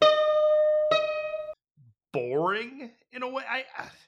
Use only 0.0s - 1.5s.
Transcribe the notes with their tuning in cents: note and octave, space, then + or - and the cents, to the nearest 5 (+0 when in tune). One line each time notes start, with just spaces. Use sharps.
D#5 -35
D#5 +20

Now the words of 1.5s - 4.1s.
boring in a way. I